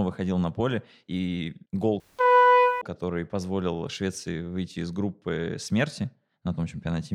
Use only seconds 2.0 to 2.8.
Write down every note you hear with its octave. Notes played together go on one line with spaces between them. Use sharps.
B4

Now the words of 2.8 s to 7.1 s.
который позволил Швеции выйти из группы смерти– на том чемпионате